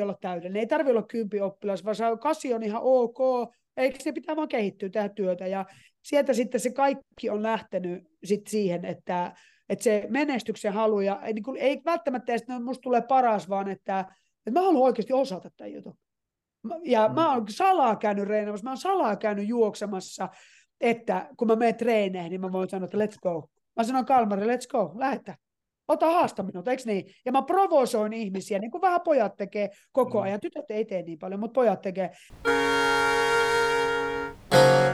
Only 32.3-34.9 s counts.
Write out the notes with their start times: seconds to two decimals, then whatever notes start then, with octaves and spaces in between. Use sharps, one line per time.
32.46 C#3 C#4 A#4
34.52 C#3 F3 F#3 A#3 D#4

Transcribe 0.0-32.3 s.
olla täydellinen, ei tarvi olla kympi oppilas, vaan se kasi on ihan ok, eikö se pitää vaan kehittyä, tehdä työtä, ja sieltä sitten se kaikki on lähtenyt sit siihen, että, että se menestyksen halu, ja niin kuin, ei välttämättä edes, että musta tulee paras, vaan että, että mä haluan oikeasti osata tämän jutun. Ja mm. mä oon salaa käynyt reenamassa, mä oon salaa käynyt juoksemassa, että kun mä menen treeneihin, niin mä voin sanoa, että let's go. Mä sanon Kalmari, let's go, lähetä. Ota haasta minut, eikö niin? Ja mä provosoin ihmisiä, niin kuin vähän pojat tekee koko mm. ajan. Tytöt ei tee niin paljon, mutta pojat tekee.